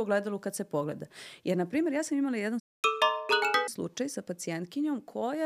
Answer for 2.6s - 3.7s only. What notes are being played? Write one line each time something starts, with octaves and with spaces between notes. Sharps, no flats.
A4 D6 E6 D#7
D#5 A#5 C6 D6
G#4 A4 A#5 D#6 F#6 F#7
G#5 F6 E7
B4 G#5 D#6 G6 B6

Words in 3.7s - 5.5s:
slučaj sa pacijentkinjom koja